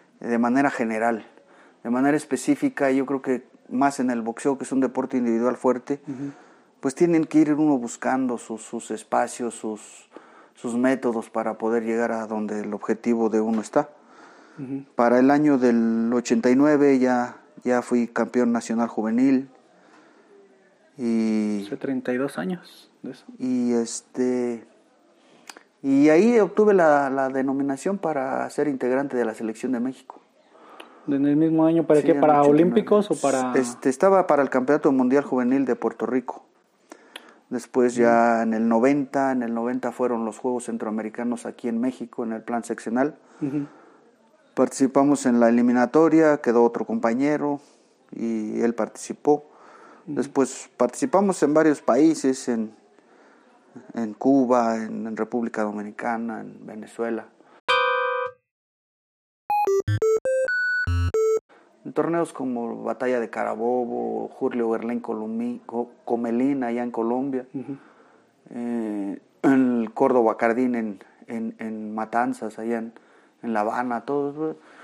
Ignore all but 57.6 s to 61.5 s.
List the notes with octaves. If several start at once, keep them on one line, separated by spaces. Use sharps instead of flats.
B4 C5 D6 D#6 G6
G#5
G4
G#2
A4
C5
F#6
F2
A4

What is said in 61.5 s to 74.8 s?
En torneos como Batalla de Carabobo, Julio Berlín Comelín allá en Colombia, eh, el Córdoba Cardín en, en, en Matanzas, allá en, en, La Habana, todo.